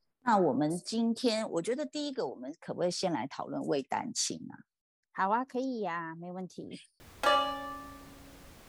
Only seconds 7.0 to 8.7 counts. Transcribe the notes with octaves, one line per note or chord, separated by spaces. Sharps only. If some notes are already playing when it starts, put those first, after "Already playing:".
C#4 D5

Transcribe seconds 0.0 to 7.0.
那我们今天，我觉得第一个，我们可不可以先来讨论未单亲啊？好啊，可以呀，没问题。